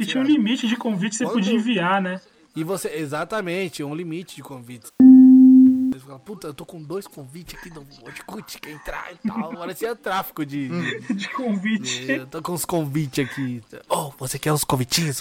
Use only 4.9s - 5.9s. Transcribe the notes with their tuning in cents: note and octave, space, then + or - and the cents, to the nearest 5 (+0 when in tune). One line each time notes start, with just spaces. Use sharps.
C4 -15